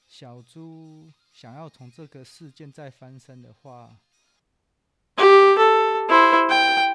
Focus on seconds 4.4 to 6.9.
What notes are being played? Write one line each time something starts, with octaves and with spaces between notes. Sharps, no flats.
G4
A4
E4 C5
G5